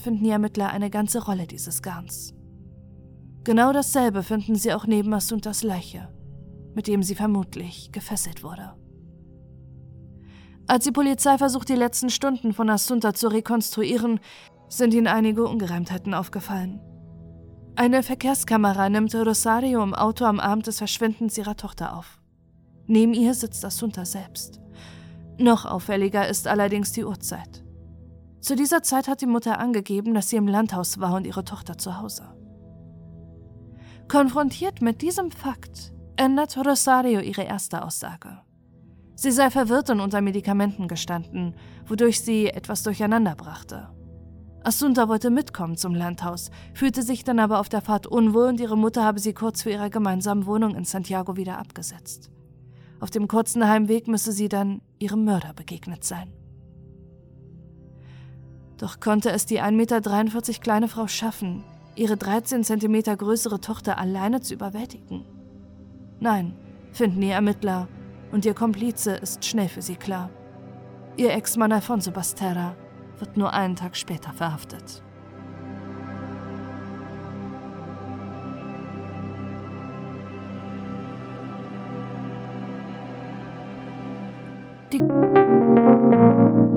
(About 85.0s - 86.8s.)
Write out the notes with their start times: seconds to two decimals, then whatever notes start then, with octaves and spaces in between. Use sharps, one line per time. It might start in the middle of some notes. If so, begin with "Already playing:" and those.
Already playing: C#3 G#3 D#4 F4
85.10 C#4
85.23 G4
85.36 G4
85.48 A#3
85.61 A#3
85.77 A#3
85.87 C4
86.12 A#2 F3 G#3 A#3
86.30 C#4
86.46 D#4